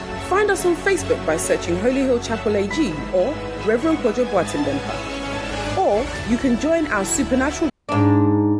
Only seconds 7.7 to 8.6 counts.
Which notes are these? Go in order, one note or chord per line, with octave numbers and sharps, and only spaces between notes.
G#2 D4